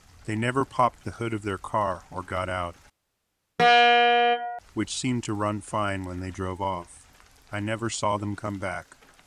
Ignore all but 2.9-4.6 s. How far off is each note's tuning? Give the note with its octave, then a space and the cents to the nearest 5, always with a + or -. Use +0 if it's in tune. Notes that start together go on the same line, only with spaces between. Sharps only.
A#3 +45